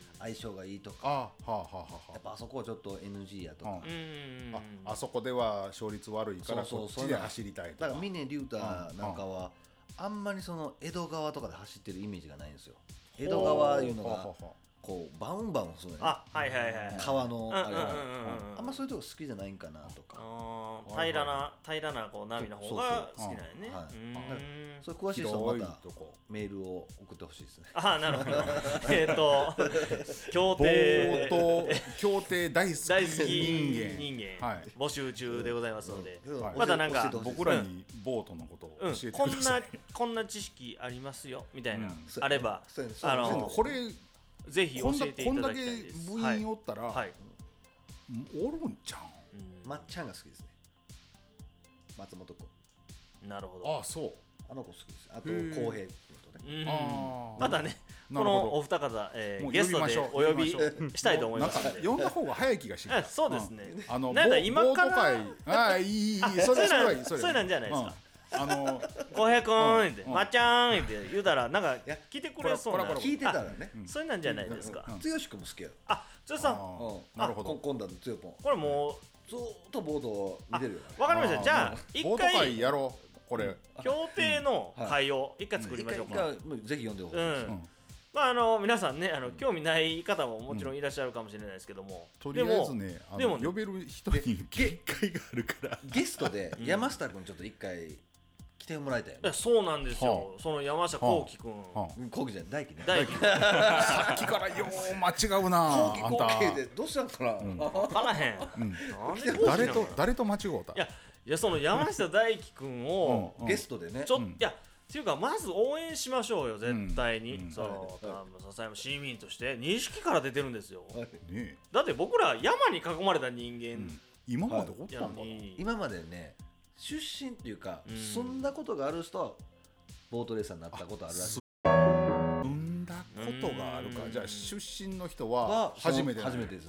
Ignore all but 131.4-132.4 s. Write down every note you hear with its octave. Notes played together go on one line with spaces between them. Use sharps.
E2 C#5 E5
F#3
E2